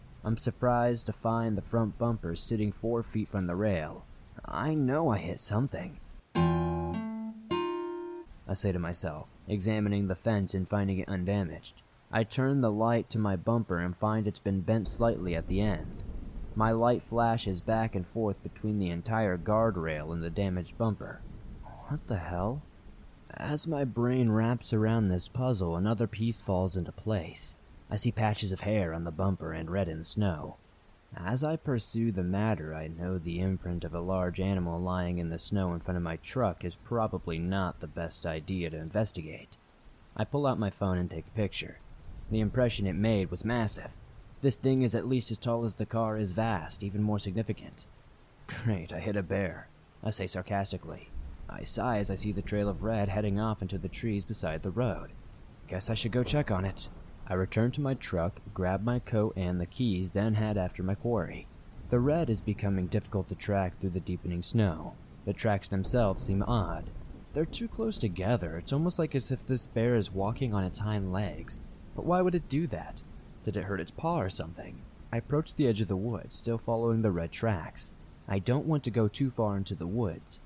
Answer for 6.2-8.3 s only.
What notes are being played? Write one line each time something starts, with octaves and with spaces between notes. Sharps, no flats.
E2 F4 G5 G#5
A3
D#4 F4